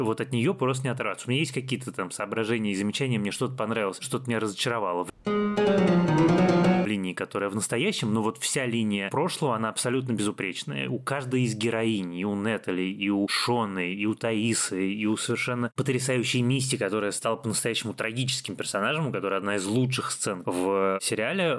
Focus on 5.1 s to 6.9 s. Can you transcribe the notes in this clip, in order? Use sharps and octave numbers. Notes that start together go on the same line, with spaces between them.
G#3
G#3
G3
F#3
F3
D#3
E3
F3
F#3
F3
F#3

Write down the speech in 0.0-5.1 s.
Вот от нее просто не оторваться. У меня есть какие-то там соображения из замечание, мне что-то понравилось, что-то меня разочаровало в